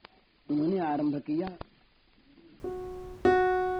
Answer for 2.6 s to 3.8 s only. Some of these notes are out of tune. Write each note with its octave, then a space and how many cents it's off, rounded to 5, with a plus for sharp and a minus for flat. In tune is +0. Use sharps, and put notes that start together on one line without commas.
F#4 -15
F#4 -10